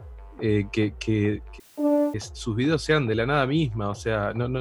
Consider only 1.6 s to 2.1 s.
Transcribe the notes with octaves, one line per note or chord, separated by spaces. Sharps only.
D4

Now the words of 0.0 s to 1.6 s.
eh, que,